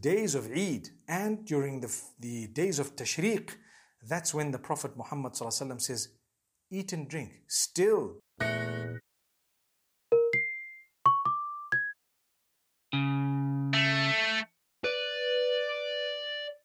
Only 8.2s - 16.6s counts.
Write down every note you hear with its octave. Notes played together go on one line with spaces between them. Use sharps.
E2 A#2 A3 F#6 A#6 C#7
A#4
C7
C#6
D6
G#6
C#3
A3
B4 D5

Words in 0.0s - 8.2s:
days of Eid and during the, the days of Tashriq, that's when the Prophet Muhammad says, eat and drink. Still,